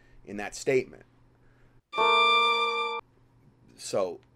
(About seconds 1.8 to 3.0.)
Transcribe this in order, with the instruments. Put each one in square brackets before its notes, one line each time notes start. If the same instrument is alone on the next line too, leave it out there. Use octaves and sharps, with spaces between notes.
[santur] A3 A#4 [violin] D6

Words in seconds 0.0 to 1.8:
in that statement.